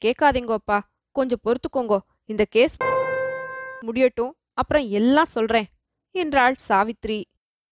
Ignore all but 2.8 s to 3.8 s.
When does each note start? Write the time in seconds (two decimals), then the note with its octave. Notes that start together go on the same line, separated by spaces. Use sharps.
2.81 C5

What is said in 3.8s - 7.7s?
முடியட்டும் அப்புறம் எல்லாம் சொல்றேன் என்றாள் சாவித்ரி.